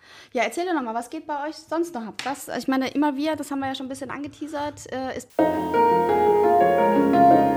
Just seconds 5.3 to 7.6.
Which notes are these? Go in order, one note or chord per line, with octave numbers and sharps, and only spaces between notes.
F2 D#4
F2
A#3 A#4
F3
F2 G#4
F2 G#4
A#3 F4
F3 C#5
G#3 A#4
F1 C#4
C#3 F4
F2 D#4